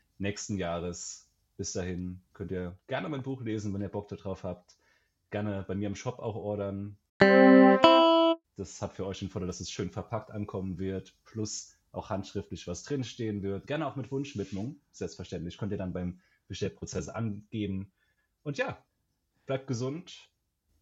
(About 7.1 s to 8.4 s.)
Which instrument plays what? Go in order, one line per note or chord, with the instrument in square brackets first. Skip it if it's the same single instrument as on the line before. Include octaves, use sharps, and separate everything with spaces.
[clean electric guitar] G3 [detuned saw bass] C4
[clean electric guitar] E4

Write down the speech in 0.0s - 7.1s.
nächsten Jahres. Bis dahin könnt ihr gerne mein Buch lesen, wenn ihr Bock darauf habt. Gerne bei mir im Shop auch ordern.